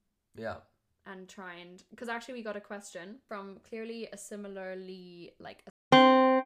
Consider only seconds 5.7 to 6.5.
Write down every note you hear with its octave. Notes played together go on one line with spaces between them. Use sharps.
C4